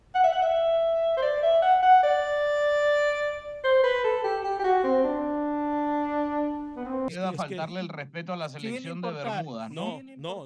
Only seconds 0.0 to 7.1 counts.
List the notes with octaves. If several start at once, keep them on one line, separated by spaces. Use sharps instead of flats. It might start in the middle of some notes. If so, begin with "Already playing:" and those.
F#5
E5
F#5
E5
C5
D5
E5
F#5
F#5
D5
C5
B4
A4
G4
G4
G4
F#4
C4
D4
B3
C4